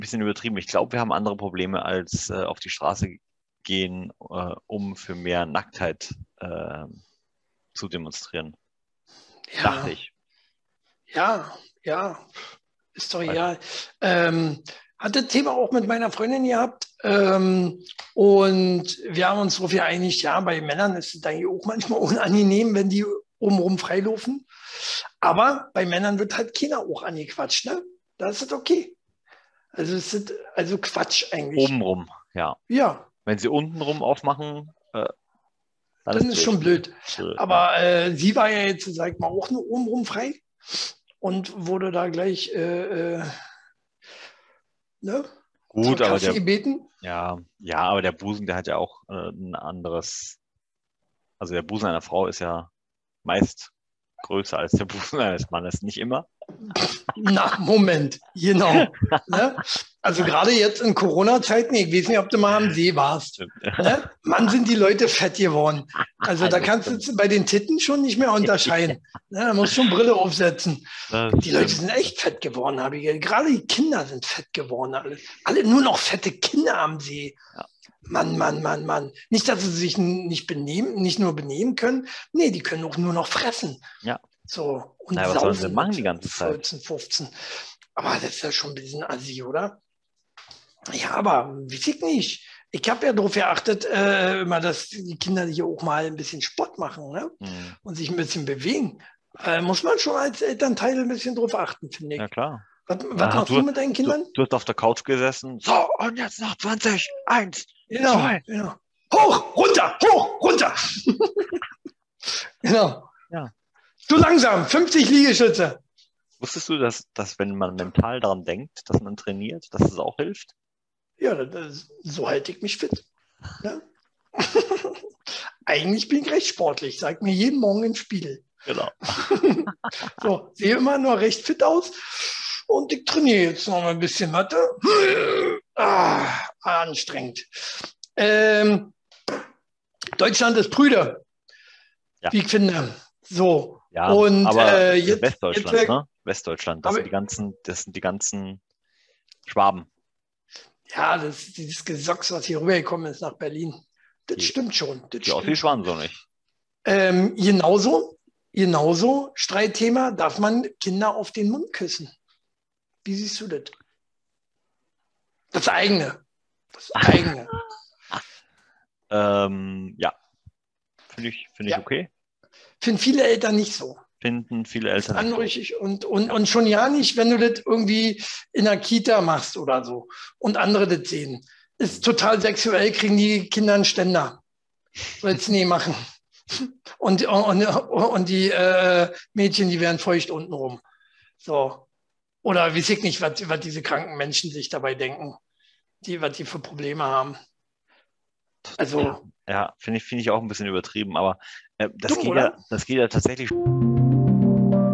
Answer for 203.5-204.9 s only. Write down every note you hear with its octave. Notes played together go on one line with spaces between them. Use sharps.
F4
C3
A#3
C3
D4
G3
A#3
G3
D5